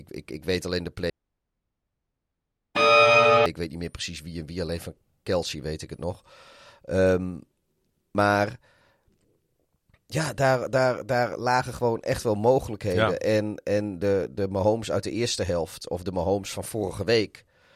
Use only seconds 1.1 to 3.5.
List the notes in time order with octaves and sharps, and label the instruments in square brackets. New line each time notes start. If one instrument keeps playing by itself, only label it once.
[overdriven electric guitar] F4 D5 [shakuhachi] A4 [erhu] D#6